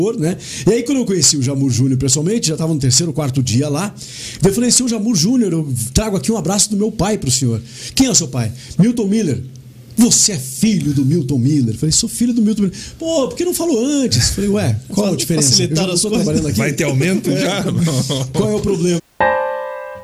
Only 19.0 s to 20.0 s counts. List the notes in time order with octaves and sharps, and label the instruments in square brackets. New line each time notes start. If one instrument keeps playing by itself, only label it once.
[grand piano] C5 D5 G#5 A5 B5 A#6